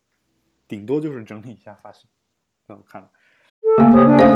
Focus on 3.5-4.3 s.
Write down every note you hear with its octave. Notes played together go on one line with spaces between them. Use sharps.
A4
C#3 A3 A#3 F5
G4 C5 C#5 D#6
D4 G#5
A3 C#4 C5 F5 D#6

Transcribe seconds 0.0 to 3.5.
顶多就是整理一下发型，在我看来，